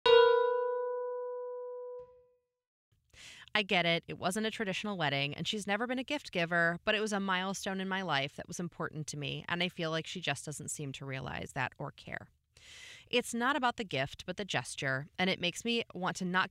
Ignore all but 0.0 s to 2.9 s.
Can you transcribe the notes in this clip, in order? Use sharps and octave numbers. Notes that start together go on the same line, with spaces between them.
A#4 B4